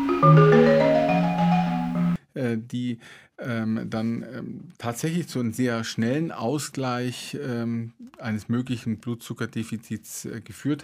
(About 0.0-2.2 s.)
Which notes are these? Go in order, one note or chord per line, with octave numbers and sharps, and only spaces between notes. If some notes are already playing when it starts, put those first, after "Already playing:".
Already playing: C#4
F4
D#3
G#4
A#3 B4
C#5
C#4 D#5
F5
F3 F#5
G#5
F3 G#5
F#5
B3
F3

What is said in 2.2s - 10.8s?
äh, die ähm, dann ähm, tatsächlich zu einem sehr schnellen Ausgleich ähm, eines möglichen Blutzuckerdefizits äh, geführt